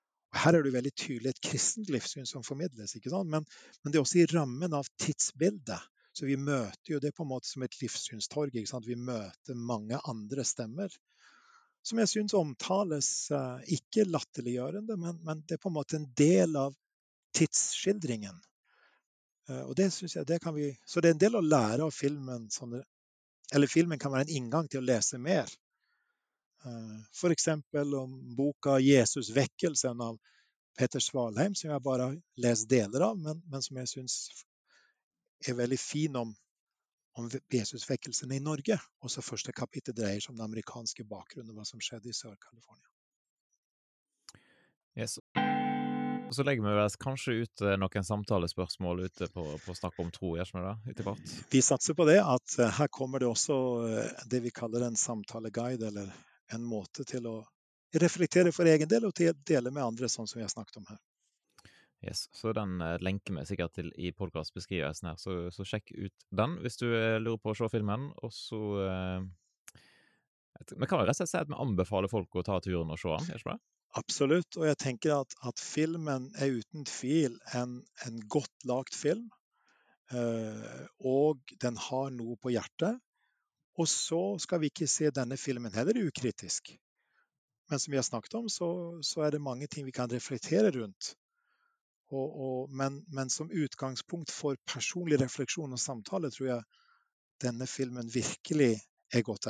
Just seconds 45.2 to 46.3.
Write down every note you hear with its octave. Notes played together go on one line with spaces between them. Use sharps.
D3 G#3 B3 G5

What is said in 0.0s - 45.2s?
her er det veldig tydelig et kristent livssyn som formidles? Men, men det er også i rammen av tidsbildet så vi møter jo det på en måte som et livssynstorg. Vi møter mange andre stemmer. Som jeg syns omtales eh, ikke latterliggjørende, men, men, det er på en måte en del av tidsskildringen. Eh, og det syns jeg, det kan vi, Så det er en del å lære av filmen. Sånn, eller filmen kan være en inngang til å lese mer F.eks. om boka 'Jesus vekkelsen' av Peter Svalheim, som jeg bare har lest deler av, men, men som jeg syns er veldig fin om, om Jesusvekkelsen i Norge. Også første kapittel dreier seg om den amerikanske bakgrunnen og hva som skjedde i Sør-California. Yes,